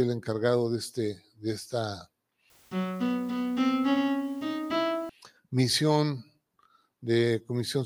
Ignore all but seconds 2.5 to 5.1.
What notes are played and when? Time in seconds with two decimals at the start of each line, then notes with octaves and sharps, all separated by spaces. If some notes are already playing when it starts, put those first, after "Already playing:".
2.72 F#3
3.00 B3
3.29 B3
3.57 C4
3.85 C#4
4.42 D#4
4.70 E4